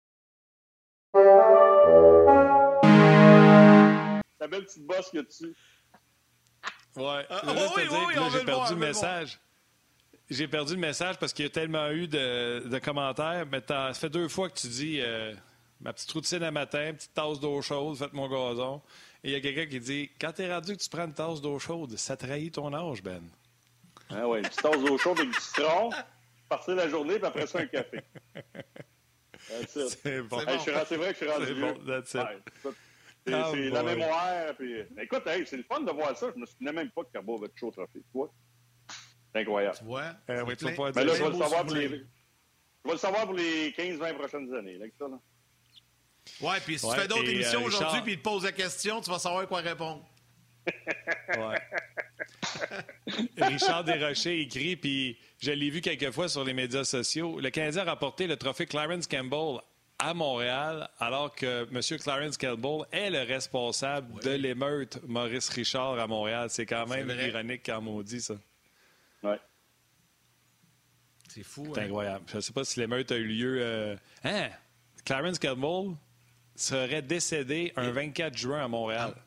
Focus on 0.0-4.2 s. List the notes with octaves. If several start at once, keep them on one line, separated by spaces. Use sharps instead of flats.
G3
A3
D5
E2
C#4
D#3 G#3